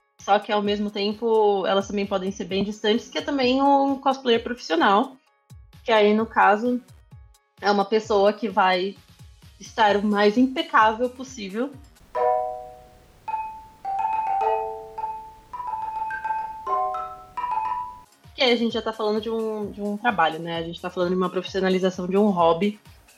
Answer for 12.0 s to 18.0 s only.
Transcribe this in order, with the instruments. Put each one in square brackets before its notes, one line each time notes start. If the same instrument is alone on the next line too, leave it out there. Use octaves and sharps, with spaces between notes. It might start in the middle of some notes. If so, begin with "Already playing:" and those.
[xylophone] B4 D#5 F#5 B5
A5
G5
A5
A5
G5
A4 E5 G5 A5
A5
B5
A5
A5
A5
G6
A5
A5
G4 D#5 F#5 C6
E6
B5
A5
B5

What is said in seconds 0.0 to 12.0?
só que ao mesmo tempo elas também podem ser bem distantes, que é também um cosplayer profissional, que aí no caso é uma pessoa que vai estar o mais impecável possível,